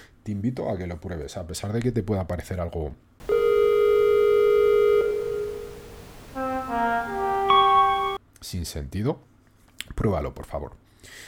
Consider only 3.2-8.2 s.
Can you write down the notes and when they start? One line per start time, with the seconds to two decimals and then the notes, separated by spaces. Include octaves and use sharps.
3.29 G#4 A#4
6.35 C4
6.69 A#3
7.08 G4
7.50 C#6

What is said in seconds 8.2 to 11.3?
sin sentido, pruébalo, por favor.